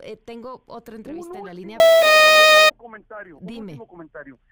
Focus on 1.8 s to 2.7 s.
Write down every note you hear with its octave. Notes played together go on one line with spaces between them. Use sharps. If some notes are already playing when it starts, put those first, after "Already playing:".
Already playing: E5
D#5